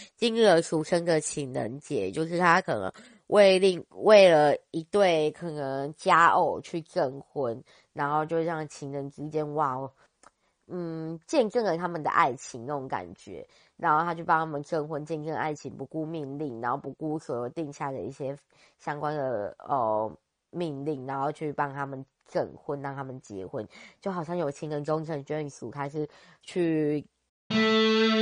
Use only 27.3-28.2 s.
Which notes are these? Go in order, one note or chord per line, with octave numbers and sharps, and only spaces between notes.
A3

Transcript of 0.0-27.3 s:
今日而俗称的情人节，就是他可能为令为了一对可能佳偶去证婚，然后就让情人之间哇。嗯，见证了他们的爱情那种感觉，然后他就帮他们证婚，见证爱情，不顾命令，然后不顾所有定下的一些相关的呃命令，然后去帮他们证婚，让他们结婚，就好像有情人终成眷属，开始去